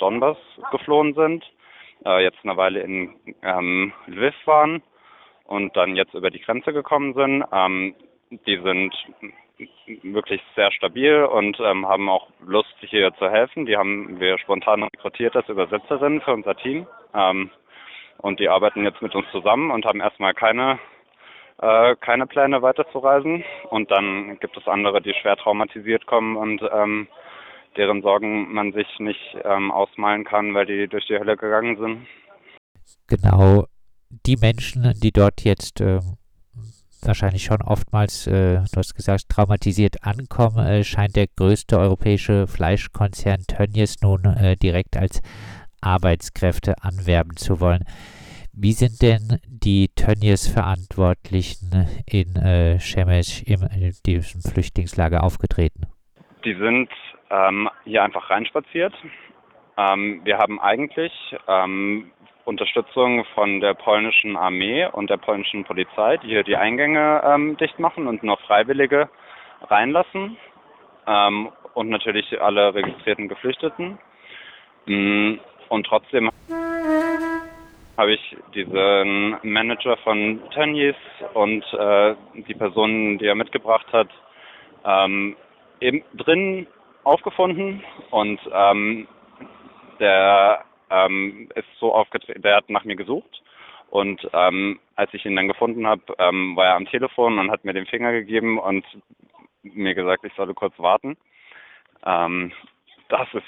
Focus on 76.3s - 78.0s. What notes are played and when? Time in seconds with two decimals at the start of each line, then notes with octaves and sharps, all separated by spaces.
76.49 E4
76.84 D#4
77.01 E4
77.20 E4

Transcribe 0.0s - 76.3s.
Donbass geflohen sind, äh, jetzt eine Weile in ähm, Lviv waren und dann jetzt über die Grenze gekommen sind. Ähm, die sind wirklich sehr stabil und ähm, haben auch Lust, hier zu helfen. Die haben wir spontan rekrutiert als Übersetzerin für unser Team. Ähm, und die arbeiten jetzt mit uns zusammen und haben erstmal keine, äh, keine Pläne weiterzureisen. Und dann gibt es andere, die schwer traumatisiert kommen und ähm, deren Sorgen man sich nicht ähm, ausmalen kann, weil die durch die Hölle gegangen sind. Genau, die Menschen, die dort jetzt äh, wahrscheinlich schon oftmals, äh, du hast gesagt, traumatisiert ankommen, äh, scheint der größte europäische Fleischkonzern Tönnies nun äh, direkt als Arbeitskräfte anwerben zu wollen. Wie sind denn die Tönnies-Verantwortlichen in äh, Shemesh in diesem Flüchtlingslager aufgetreten? Die sind ähm, hier einfach reinspaziert. Ähm, wir haben eigentlich ähm, Unterstützung von der polnischen Armee und der polnischen Polizei, die hier die Eingänge ähm, dicht machen und nur Freiwillige reinlassen. Ähm, und natürlich alle registrierten Geflüchteten. Mm, und trotzdem